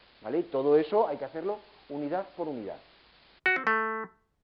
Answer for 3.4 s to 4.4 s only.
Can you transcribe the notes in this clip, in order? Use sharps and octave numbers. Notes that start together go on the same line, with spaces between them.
F#4
C4
A3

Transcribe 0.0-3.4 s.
¿vale? Todo eso hay que hacerlo unidad por unidad.